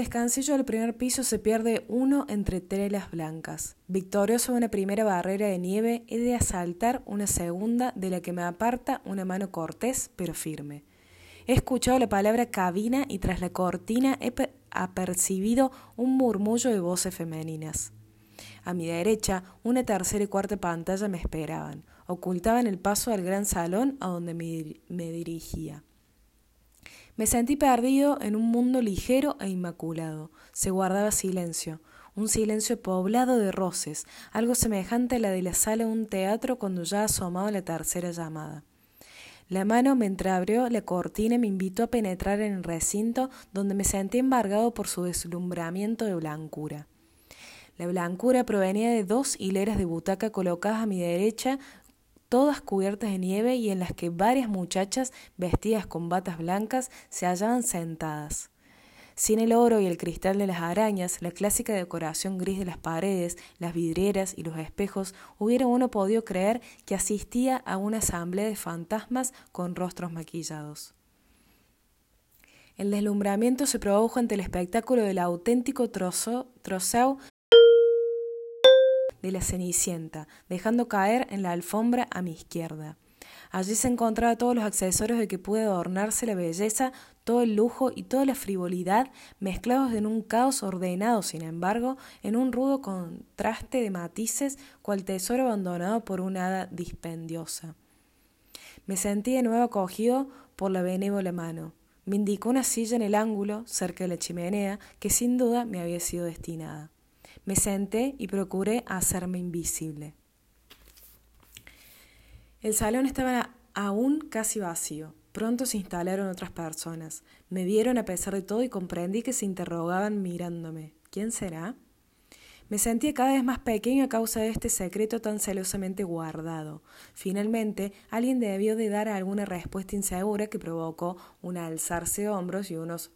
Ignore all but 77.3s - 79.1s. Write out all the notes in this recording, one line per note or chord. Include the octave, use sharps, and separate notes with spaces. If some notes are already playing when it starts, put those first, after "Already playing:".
A#4
C5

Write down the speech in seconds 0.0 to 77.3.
descansillo del primer piso se pierde uno entre telas blancas. Victorioso de una primera barrera de nieve, he de asaltar una segunda de la que me aparta una mano cortés pero firme. He escuchado la palabra cabina y tras la cortina he apercibido un murmullo de voces femeninas. A mi derecha, una tercera y cuarta pantalla me esperaban, ocultaban el paso al gran salón a donde me, dirigía. Me sentí perdido en un mundo ligero e inmaculado. Se guardaba silencio, un silencio poblado de roces, algo semejante a la de la sala de un teatro cuando ya asomaba la tercera llamada. La mano me entreabrió la cortina y me invitó a penetrar en el recinto donde me sentí embargado por su deslumbramiento de blancura. La blancura provenía de dos hileras de butaca colocadas a mi derecha, todas cubiertas de nieve y en las que varias muchachas vestidas con batas blancas se hallaban sentadas. Sin el oro y el cristal de las arañas, la clásica decoración gris de las paredes, las vidrieras y los espejos, hubiera uno podido creer que asistía a una asamblea de fantasmas con rostros maquillados. El deslumbramiento se produjo ante el espectáculo del auténtico troceo